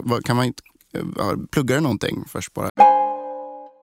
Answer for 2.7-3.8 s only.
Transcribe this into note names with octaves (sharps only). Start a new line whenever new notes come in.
D4 C5 G#5 B5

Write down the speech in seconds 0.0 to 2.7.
då, kan man uh, plugga du någonting först bara?